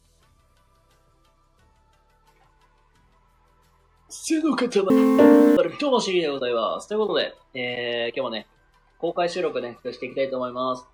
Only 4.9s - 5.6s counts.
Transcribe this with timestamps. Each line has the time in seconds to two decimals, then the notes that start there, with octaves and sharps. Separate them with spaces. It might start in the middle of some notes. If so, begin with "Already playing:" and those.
Already playing: A3 C4
5.19 A#3 D4